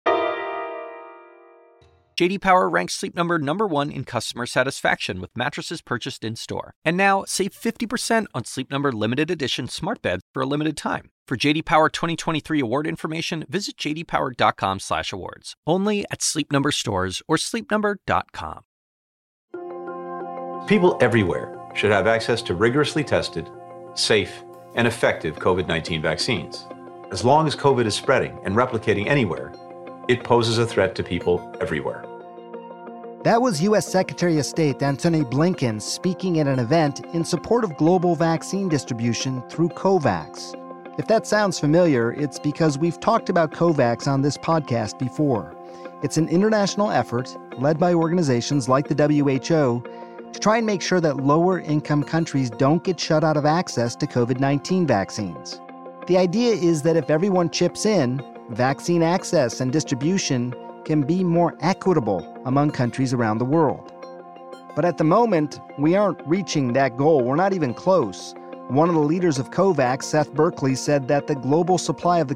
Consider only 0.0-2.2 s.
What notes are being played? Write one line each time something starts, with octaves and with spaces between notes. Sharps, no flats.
E4 F4 G4 A#4 D#5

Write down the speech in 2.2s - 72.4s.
JD Power ranks Sleep Number number 1 in customer satisfaction with mattresses purchased in-store. And now, save 50% on Sleep Number limited edition smart beds for a limited time. For JD Power 2023 award information, visit jdpower.com/awards. Only at Sleep Number stores or sleepnumber.com. People everywhere should have access to rigorously tested, safe, and effective COVID-19 vaccines. As long as COVID is spreading and replicating anywhere, it poses a threat to people everywhere. That was U.S. Secretary of State Antony Blinken speaking at an event in support of global vaccine distribution through COVAX. If that sounds familiar, it's because we've talked about COVAX on this podcast before. It's an international effort led by organizations like the WHO to try and make sure that lower income countries don't get shut out of access to COVID 19 vaccines. The idea is that if everyone chips in, vaccine access and distribution can be more equitable among countries around the world. But at the moment, we aren't reaching that goal. We're not even close. One of the leaders of COVAX, Seth Berkley, said that the global supply of the